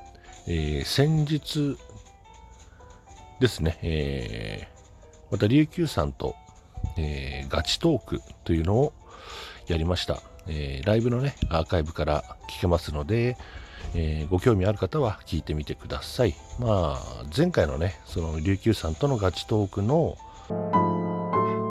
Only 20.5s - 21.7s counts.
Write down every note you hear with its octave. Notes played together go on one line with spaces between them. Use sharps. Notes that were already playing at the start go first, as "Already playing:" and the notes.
Already playing: G#2 F3 A3
G#2 F3 A3 B5
A2 F#3 A3 C6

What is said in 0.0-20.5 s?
えー、先日ですね、えー、また琉球さんと、えー、ガチトークというのをやりました。えー、ライブのね、アーカイブから聞けますので、えー、ご興味ある方は聞いてみてください。まあ、前回のね、その琉球さんとのガチトークの